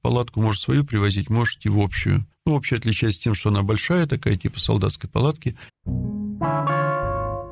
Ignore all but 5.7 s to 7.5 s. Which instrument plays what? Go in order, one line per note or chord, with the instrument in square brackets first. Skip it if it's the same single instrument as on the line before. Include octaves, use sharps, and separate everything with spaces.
[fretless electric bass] A#1 F#2 B2
G#3
[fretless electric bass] D3 E3 [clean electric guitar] C#4 E4
[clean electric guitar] F4 C#5
[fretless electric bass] G#1 D#2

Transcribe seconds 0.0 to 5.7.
Палатку можешь свою привозить, можешь идти в общую. Ну, вообще отличается тем, что она большая, такая, типа солдатской палатки,